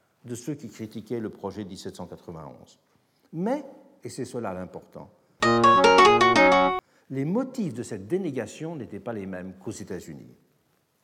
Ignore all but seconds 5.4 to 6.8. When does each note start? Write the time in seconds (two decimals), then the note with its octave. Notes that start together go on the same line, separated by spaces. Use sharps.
5.42 A#2 D#5
5.63 C#5
5.74 F#3 C#4
5.84 A#4
5.98 F#4
6.05 A#2 G#4
6.21 F#4
6.36 F#3 C#4 D#4
6.52 F#4